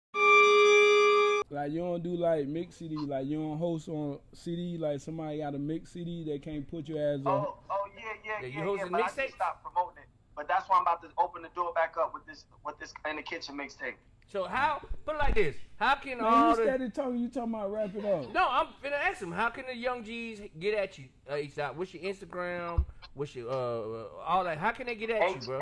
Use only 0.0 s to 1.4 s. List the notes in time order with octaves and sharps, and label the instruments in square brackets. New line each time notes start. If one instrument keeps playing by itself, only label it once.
[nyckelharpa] G#4 D6